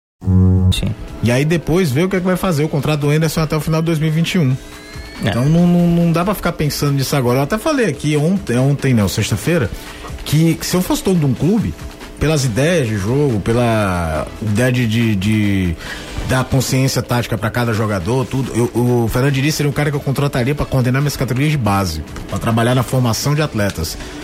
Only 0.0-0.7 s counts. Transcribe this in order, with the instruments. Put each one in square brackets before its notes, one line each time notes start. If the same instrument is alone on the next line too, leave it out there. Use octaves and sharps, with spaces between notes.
[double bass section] F#2